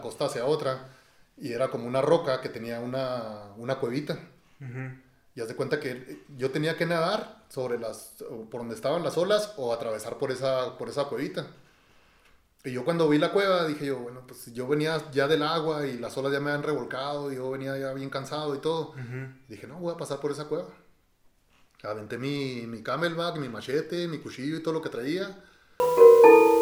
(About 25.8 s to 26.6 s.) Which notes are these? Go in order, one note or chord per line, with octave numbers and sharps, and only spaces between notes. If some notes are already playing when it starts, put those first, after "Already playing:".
Already playing: B4 B5
F#4 A#4 C#5
E4 A4 A5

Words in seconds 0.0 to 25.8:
costa hacia otra, y era como una roca que tenía una, una cuevita. Y haz de cuenta que yo tenía que nadar sobre las, por donde estaban las olas o atravesar por esa, por esa cuevita. Y yo cuando vi la cueva dije yo, bueno, pues yo venía ya del agua y las olas ya me habían revolcado y yo venía ya bien cansado y todo. Dije, no, voy a pasar por esa cueva. Aventé mi, mi camelback, mi machete, mi cuchillo y todo lo que traía.